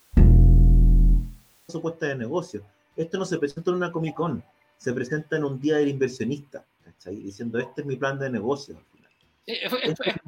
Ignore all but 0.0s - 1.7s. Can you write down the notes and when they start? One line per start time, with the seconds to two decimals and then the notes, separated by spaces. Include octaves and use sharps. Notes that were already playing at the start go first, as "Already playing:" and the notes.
0.17 E1 F3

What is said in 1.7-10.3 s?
su puesta de negocio. Esto no se presenta en una Comic Con, se presenta en un día del inversionista, diciendo, este es mi plan de negocio. fue,